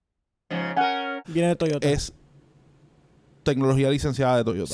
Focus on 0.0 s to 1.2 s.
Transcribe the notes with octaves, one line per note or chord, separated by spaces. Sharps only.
G#2 C#3 F3
C#4 A#4 F#5 G#5